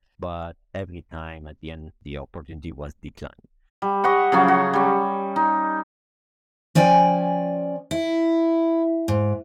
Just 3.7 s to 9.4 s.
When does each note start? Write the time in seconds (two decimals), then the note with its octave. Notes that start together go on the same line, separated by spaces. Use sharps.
3.82 G3
4.04 G3 D#5 F#5 C#6
4.32 C#3 F3 F#3 C#4
4.48 F#4
4.73 G3 C#4
5.36 D#4
6.75 F3 C#4 D5 G5 G#5
7.91 E4
9.08 G#2